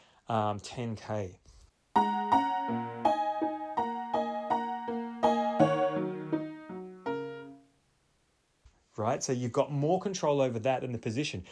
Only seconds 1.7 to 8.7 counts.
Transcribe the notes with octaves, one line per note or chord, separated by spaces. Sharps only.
G#3 F#5 A#5
C#4 F#5 A#5
A#2
D#4 D#5 G#5
D#4
A#3 F#5 A#5
A#3 D#5 G#5
A#3 F#5 A#5
A#3
A#3 D#5 G#5
D#3 C#5 F#5
F#3
D#4
F#3
C#3 A#4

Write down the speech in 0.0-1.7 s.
um, 10k